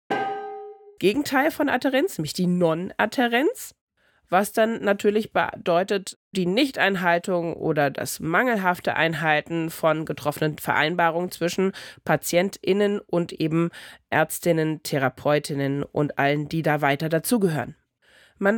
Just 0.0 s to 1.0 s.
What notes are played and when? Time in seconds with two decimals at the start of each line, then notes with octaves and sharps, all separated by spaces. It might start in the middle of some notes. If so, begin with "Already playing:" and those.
0.11 G#4 G5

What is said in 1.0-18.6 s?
Gegenteil von Adhärenz, nämlich die Non-Adhärenz was dann natürlich bedeutet, die Nichteinhaltung oder das mangelhafte Einhalten von getroffenen Vereinbarungen zwischen PatientInnen und eben Ärztinnen, Therapeutinnen und allen, die da weiter dazugehören. Man